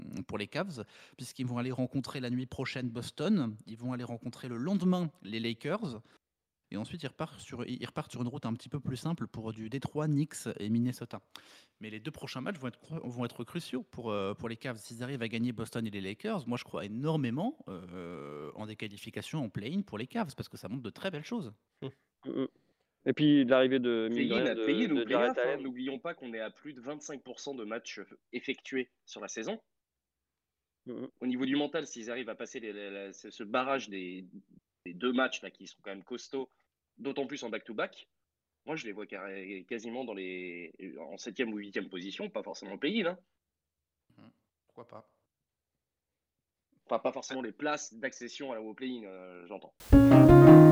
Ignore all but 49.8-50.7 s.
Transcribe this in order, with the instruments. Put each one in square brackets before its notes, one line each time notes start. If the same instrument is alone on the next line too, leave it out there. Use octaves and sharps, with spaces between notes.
[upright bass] A#2 [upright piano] C#4
[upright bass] C3 [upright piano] D#4
[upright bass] C#3 [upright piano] F4
[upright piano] D#4
[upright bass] D#3 [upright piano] F4